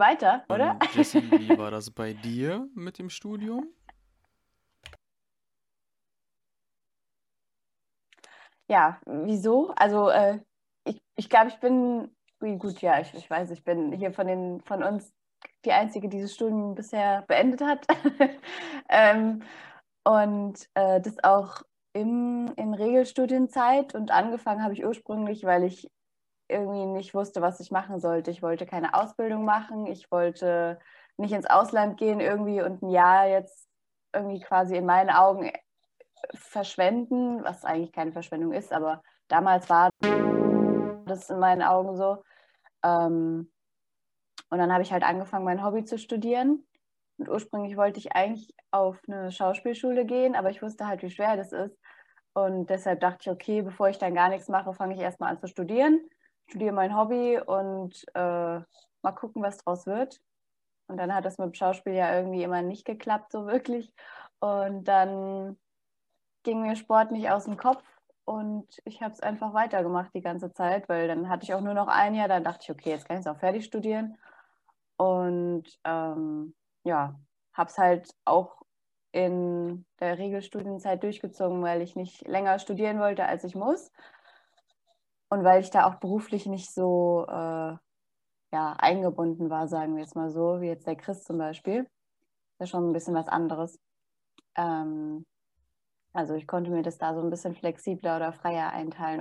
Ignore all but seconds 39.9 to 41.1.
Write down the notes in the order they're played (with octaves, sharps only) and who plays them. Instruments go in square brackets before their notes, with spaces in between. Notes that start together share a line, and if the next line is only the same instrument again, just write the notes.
[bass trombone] A1 [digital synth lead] G#3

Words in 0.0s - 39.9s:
weiter, oder? Und Jessie, wie war das bei dir mit dem Studium? Ja, wieso? Also äh, ich, ich glaube, ich bin, gut, ja, ich, ich weiß, ich bin hier von den von uns die Einzige, die dieses Studium bisher beendet hat. ähm, und äh, das auch im, in Regelstudienzeit und angefangen habe ich ursprünglich, weil ich irgendwie nicht wusste, was ich machen sollte. Ich wollte keine Ausbildung machen, ich wollte nicht ins Ausland gehen irgendwie und ein Jahr jetzt irgendwie quasi in meinen Augen verschwenden, was eigentlich keine Verschwendung ist, aber damals war